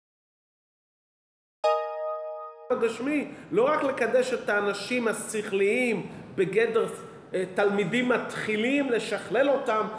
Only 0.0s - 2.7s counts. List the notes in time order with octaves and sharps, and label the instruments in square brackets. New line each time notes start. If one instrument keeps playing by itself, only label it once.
[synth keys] A#4 D#5 G#5 D#6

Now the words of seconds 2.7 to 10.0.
הגשמי לא רק לקדש את האנשים השכליים בגדר אה, תלמידים מתחילים לשכלל אותם